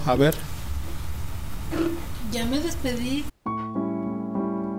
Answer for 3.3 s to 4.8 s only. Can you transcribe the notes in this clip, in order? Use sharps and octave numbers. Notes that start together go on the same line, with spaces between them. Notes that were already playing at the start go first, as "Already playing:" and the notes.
A2 C#6
G3 C#4 E4
A2
G3 C#4 E4